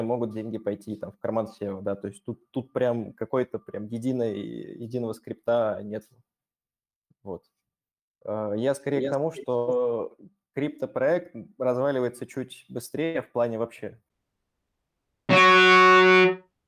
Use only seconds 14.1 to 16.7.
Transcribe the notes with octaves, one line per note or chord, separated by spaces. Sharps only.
F#3 F#4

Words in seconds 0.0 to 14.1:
могут деньги пойти там в карман SEO, да, то есть тут, тут прям какой-то прям единой, единого скрипта нет. Вот. Э, я скорее Я к тому, что криптопроект разваливается чуть быстрее в плане вообще